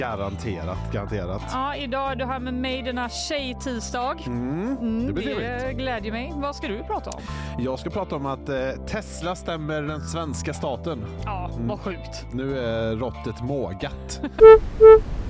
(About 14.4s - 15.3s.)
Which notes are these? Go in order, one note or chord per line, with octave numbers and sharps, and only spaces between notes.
A4
A4